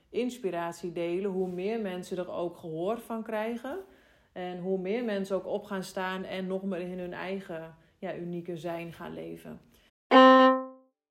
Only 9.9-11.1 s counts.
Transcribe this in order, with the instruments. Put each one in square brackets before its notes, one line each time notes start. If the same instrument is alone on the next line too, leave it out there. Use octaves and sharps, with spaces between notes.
[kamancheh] C4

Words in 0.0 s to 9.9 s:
inspiratie delen, hoe meer mensen er ook gehoor van krijgen. En hoe meer mensen ook op gaan staan en nog meer in hun eigen ja, unieke zijn gaan leven.